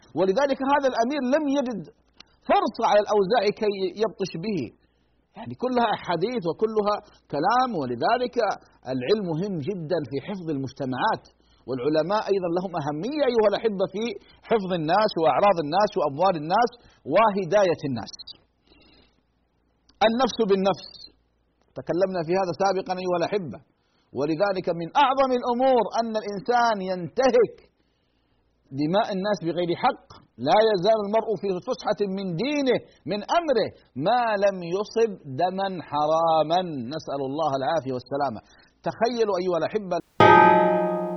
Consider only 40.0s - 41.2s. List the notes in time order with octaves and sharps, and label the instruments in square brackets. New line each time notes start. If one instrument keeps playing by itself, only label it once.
[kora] F3 F#3 D#4 G#4